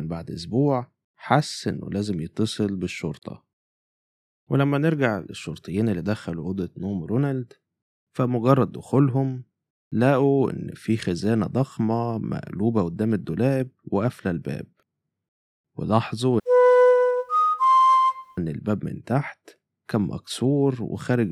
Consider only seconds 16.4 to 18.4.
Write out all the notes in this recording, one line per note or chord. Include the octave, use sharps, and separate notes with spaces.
B4
D#6
C6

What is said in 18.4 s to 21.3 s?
إن الباب من تحت كان مكسور وخارج